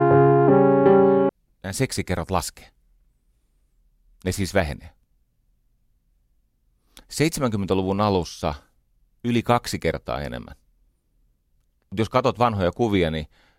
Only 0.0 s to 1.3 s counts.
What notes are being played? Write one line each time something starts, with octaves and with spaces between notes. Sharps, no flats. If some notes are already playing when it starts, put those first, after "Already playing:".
Already playing: C#3 F4
C#3
G3 C#4
G3